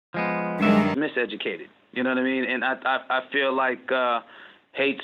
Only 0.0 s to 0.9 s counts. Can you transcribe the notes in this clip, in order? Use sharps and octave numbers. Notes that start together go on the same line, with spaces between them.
F3 G#3 B3
G2 D#3 F#3 G#3 D4 E5